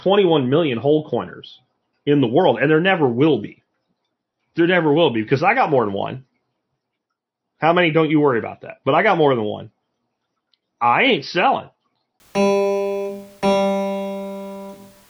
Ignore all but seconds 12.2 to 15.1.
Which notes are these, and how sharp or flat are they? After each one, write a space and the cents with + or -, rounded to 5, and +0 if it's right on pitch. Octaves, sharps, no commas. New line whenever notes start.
G3 +25
G3 +5